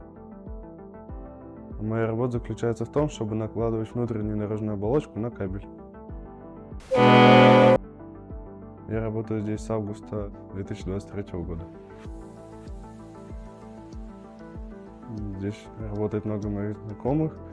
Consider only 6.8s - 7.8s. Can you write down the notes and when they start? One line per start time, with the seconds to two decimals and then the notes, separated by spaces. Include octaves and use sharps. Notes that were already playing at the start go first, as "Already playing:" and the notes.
6.91 C5
6.96 B2 G#3 B3 D4 B4
7.12 B4
7.26 C5